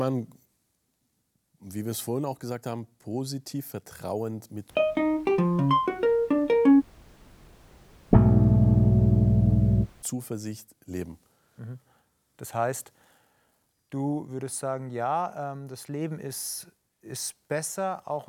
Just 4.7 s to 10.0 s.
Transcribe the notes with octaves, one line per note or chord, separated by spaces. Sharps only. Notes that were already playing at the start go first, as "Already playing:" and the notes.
D#5
D#4
G4
F3
C#3
C6
F#4
A#4
D4
A#4
C#4
B1 G#2 B2 A3